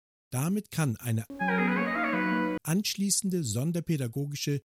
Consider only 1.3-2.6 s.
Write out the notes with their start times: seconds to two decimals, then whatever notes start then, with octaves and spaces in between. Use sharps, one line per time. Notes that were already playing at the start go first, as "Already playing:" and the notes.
Already playing: C#4
1.40 F#3 G#5
1.50 A#4
1.58 B3 G#4
1.68 B4
1.77 A#3 C#5
1.87 D#5
1.96 D#4 F5
2.04 C#5
2.13 F#3 B4
2.31 A#3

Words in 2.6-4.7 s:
anschließende sonderpädagogische